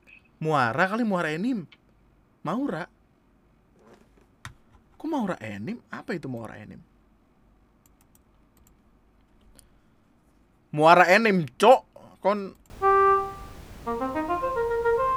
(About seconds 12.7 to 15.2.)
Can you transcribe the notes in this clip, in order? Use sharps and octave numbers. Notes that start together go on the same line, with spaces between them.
G4
A#3
C4
D#4
F4
C5
A#4
A#4
A#4
C5